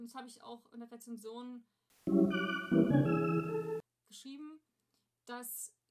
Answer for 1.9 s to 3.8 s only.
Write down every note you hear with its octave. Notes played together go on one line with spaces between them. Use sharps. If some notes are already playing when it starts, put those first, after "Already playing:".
F#3 G3 C#4 E4
D6 F#6
E3 G3 A#3 B3 C#4 E4
C#3 C#4 D4 G#5
E3 G#4 E6
A4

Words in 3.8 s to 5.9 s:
geschrieben dass